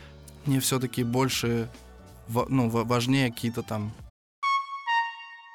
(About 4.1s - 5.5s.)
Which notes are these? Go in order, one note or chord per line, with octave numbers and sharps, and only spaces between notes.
C#6
A#5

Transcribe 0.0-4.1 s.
Мне все-таки больше, ну, важнее какие-то там